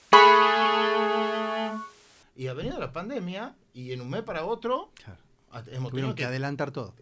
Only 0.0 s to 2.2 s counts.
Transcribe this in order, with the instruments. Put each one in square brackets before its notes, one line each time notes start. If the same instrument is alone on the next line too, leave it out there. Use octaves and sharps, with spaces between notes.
[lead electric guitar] A3 [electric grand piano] G#4 [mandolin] B5 [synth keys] C#6 F#6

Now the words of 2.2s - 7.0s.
Y ha venido la pandemia y en un mes para otro hemos tenido que, adelantar todo.